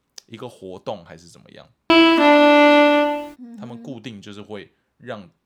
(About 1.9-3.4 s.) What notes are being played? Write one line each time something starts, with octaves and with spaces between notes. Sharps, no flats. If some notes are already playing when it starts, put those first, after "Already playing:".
Already playing: E4
D4